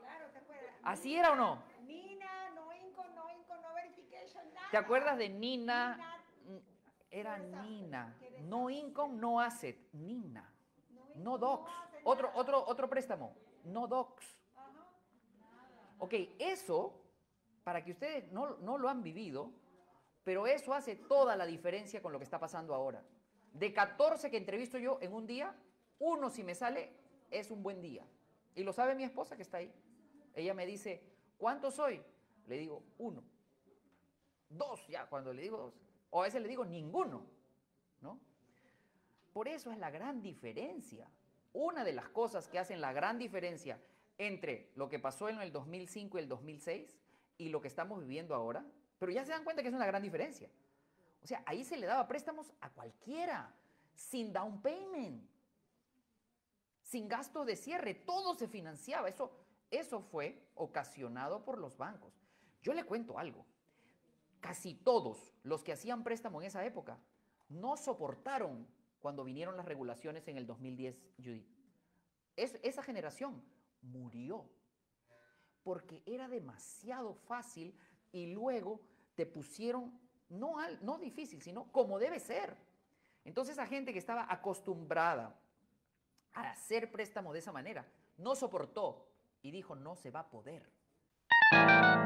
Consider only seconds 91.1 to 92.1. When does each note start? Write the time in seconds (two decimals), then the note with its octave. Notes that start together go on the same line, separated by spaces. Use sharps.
91.32 A#5
91.42 A5
91.52 A2 E3 G3 A#3 G#5
91.68 G5
91.83 F#5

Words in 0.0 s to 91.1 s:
Claro, ¿te acuerdas? ¿Así era o no? Nina, no inco, no inco, no verification, nada. ¿Te acuerdas de Nina? Nina, Era Nina. No income, no asset. Nina. No docs. Otro, otro, otro préstamo. No docs. Ok, eso, para que ustedes no, no lo han vivido, pero eso hace toda la diferencia con lo que está pasando ahora. De 14 que entrevisto yo en un día, uno si me sale es un buen día. Y lo sabe mi esposa que está ahí. Ella me dice, ¿cuánto soy? Le digo, uno. Dos ya, cuando le digo dos. O a veces le digo ninguno, ¿no? Por eso es la gran diferencia. Una de las cosas que hacen la gran diferencia entre lo que pasó en el 2005 y el 2006 y lo que estamos viviendo ahora, pero ya se dan cuenta que es una gran diferencia. O sea, ahí se le daba préstamos a cualquiera, sin down payment, sin gastos de cierre, todo se financiaba. Eso, eso fue ocasionado por los bancos. Yo le cuento algo. Casi todos los que hacían préstamo en esa época no soportaron cuando vinieron las regulaciones en el 2010, Judith. Es- esa generación murió porque era demasiado fácil y luego te pusieron, no, al- no difícil, sino como debe ser. Entonces esa gente que estaba acostumbrada a hacer préstamo de esa manera, no soportó y dijo, no se va a poder